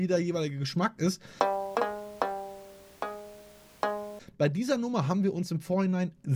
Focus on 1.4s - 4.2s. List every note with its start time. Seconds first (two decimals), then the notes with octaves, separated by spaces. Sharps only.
1.41 G3
1.77 A#3
1.81 G#3
2.22 G3
3.02 G#3
3.83 G#3